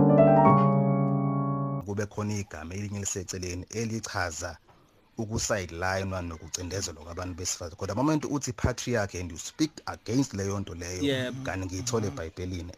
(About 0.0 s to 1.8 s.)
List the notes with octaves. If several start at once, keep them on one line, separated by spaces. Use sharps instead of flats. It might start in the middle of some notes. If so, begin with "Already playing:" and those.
Already playing: D3 G3 A#3 C#4
D5
E5
G5
A#5
C#3 G3 C#4 C#6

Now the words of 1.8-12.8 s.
kube khona igama elinye liseceleni elichaza ukusideline nokucindezelwa kwabantu besifazane. Kodwa moment uthi patriarch and you speak against leyo nto leyo kanti ngiyithola eBhayibhelini.